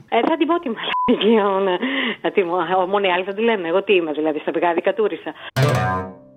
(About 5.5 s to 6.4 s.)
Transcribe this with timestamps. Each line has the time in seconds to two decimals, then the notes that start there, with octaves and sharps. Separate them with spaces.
5.56 C3
5.62 D3
5.69 B2
5.75 F#2